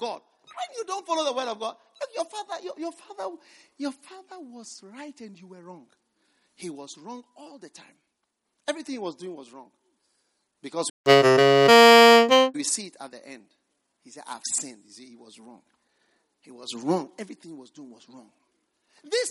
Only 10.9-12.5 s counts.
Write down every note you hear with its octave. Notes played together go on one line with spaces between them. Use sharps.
C#3
C3
C#3
A#3
C4